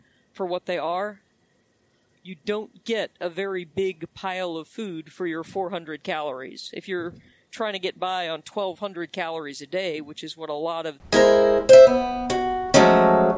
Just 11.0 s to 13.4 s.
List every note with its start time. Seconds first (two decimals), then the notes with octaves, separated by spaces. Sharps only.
11.12 G#3 E4 A#4 C5
11.69 C5 E5
11.87 B3
12.30 F#4
12.74 F3 F#3 G#3 A3 C#4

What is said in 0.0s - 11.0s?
for what they are, you don't get a very big pile of food for your 400 calories. If you're trying to get by on 1200 calories a day, which is what a lot of